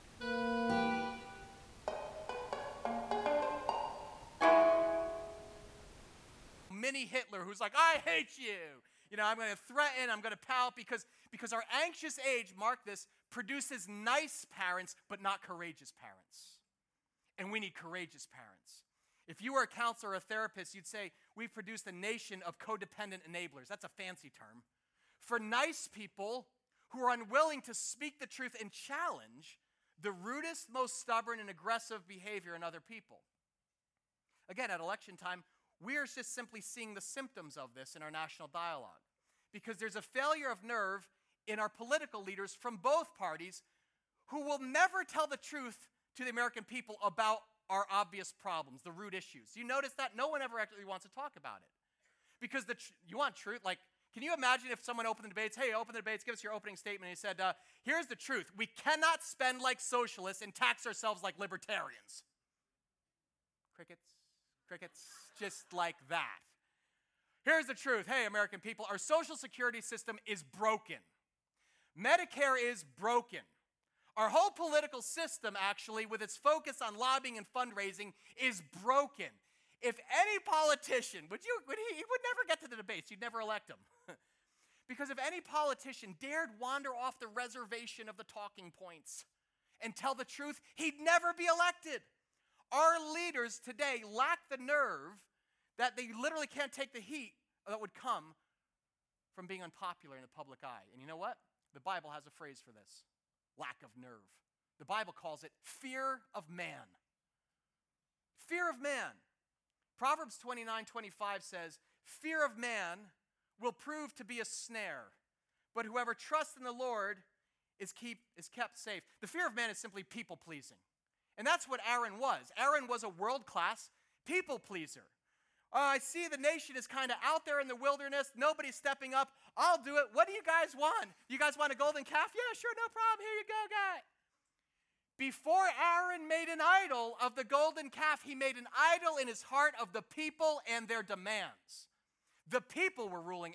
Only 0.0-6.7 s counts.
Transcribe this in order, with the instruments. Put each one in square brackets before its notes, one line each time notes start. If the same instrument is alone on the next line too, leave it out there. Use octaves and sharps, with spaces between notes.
[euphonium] A#3 [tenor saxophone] B4
[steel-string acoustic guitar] G4
[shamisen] D#5
B4
C#5
A#3
G#4
D4
C5
A#5
[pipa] G#3 E4 F#4 G#5